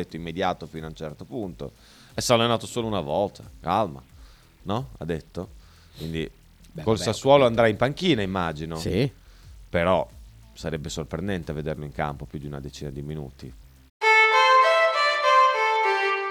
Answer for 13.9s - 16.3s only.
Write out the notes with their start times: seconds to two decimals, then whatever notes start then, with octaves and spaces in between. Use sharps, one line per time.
14.03 A4
14.34 C5
14.63 E5
14.94 D5
15.24 C5
15.55 A4
15.84 G4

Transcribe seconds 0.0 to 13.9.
detto immediato fino a un certo punto è allenato solo una volta calma no? ha detto quindi Beh, col ho Sassuolo andrà in panchina immagino Sì. però sarebbe sorprendente vederlo in campo più di una decina di minuti